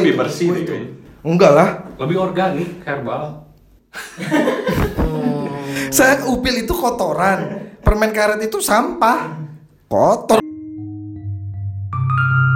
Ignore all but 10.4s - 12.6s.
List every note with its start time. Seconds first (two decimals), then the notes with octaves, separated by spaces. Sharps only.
10.41 D#4
10.78 G#2
11.16 G2
11.54 G2
11.93 C3 D6
12.10 D#6
12.18 F6
12.31 C3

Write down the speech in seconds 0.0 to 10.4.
lebih bersih itu, gitu. itu. Enggak lah. Lebih organik, herbal. Saya upil itu kotoran. Permen karet itu sampah. Kotor